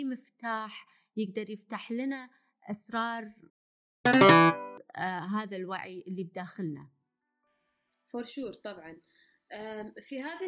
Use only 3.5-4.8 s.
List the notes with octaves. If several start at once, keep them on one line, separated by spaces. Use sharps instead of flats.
B3
C4
G3
E3